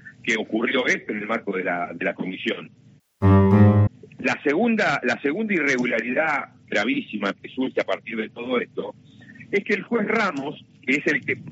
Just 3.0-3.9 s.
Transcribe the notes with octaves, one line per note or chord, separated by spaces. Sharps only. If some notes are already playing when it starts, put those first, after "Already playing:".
G2
G#2